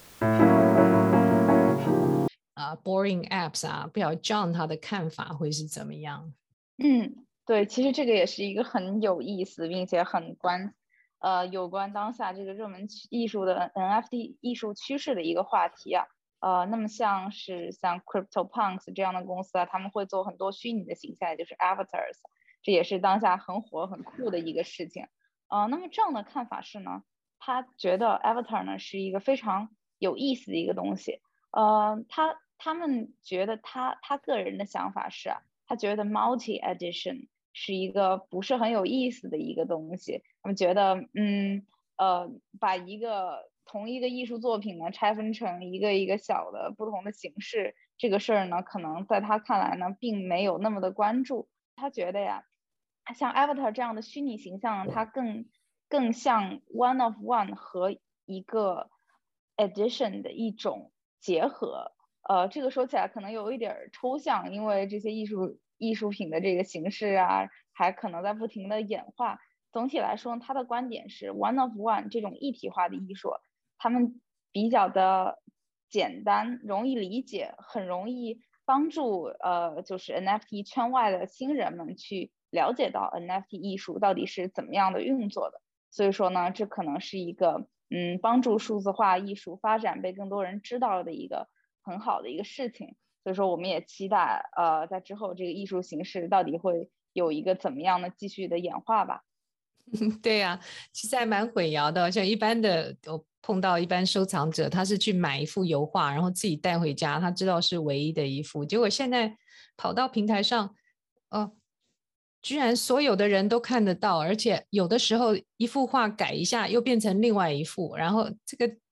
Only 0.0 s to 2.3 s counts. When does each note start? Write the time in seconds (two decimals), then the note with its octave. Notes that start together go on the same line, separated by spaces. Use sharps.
0.21 A2
0.39 F#3 A#3 C#4 E4
0.57 A2
0.75 F#3 A#3 C#4 E4
0.93 A2
1.12 F#3 A#3 C#4 E4
1.30 A2
1.48 F#3 A#3 C#4 E4
1.67 C#3
1.85 F3 A#3 D#4 G4
2.03 C#3